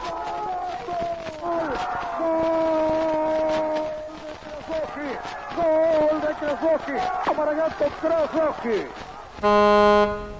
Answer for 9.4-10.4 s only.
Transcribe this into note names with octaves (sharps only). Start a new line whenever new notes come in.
G#3